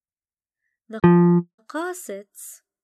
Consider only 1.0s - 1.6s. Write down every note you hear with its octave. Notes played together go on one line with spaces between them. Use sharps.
F3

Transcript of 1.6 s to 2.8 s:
qasits